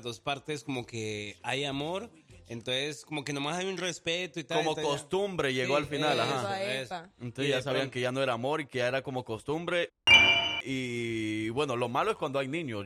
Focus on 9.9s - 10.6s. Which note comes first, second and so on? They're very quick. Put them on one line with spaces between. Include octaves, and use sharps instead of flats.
F7 D7 F#7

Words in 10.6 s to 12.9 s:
Y bueno, lo malo es cuando hay niños.